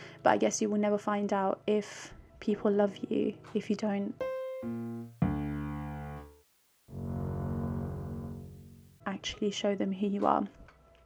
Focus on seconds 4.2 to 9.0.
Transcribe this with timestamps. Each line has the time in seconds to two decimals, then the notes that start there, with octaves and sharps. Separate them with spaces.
4.21 C5
4.62 A#2
5.22 D2
6.91 F#1 D#2